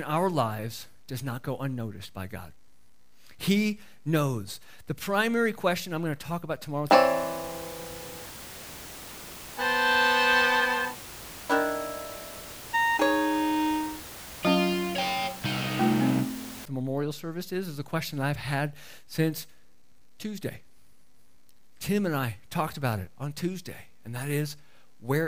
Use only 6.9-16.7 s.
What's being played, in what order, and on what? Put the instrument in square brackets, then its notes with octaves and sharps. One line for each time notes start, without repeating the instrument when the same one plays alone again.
[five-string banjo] E3 C4 C#5 D5
[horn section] B3 C5 G5 A5
[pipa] D#3 D4 E4
[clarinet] A#5
[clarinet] D#4 [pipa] G#4 C#5
[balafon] F#3 C#4 [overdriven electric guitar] F4
[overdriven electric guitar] C#5 G5
C2 D#4
[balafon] A3 F4
C4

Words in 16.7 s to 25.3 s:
the memorial service is, is a question I've had since Tuesday. Tim and I talked about it on Tuesday, and that is, where